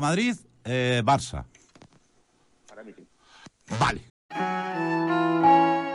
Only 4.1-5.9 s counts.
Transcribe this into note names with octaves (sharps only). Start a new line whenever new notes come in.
F#3 G#5
E3 A5
F4
C#4 C#5 G#5